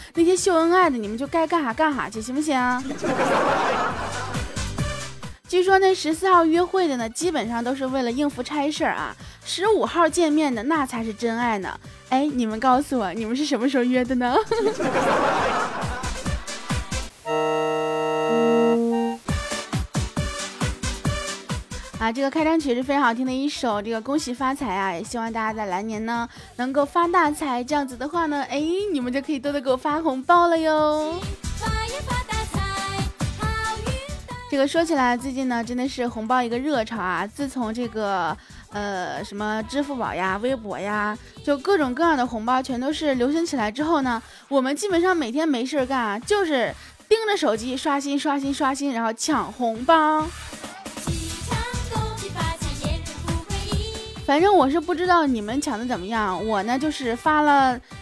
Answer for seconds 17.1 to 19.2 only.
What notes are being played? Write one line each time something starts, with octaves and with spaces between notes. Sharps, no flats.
D#3 E5 A#5
A#3
G5 A#5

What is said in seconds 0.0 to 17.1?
那些秀恩爱的，你们就该干啥干啥去，行不行？据说那十四号约会的呢，基本上都是为了应付差事儿啊。十五号见面的那才是真爱呢。哎，你们告诉我，你们是什么时候约的呢？